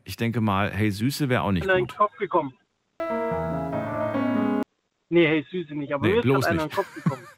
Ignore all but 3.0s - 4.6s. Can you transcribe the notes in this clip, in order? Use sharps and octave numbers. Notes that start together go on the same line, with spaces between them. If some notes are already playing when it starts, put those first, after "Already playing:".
Already playing: E4
A#3
E2
C#3
A2 D#4
D4
A2
D#4
B3 C#4
G#3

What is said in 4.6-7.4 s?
Nee, hey, Süße nicht, aber Nee, mir ist bloß gerade einer in nicht. den Kopf gekommen.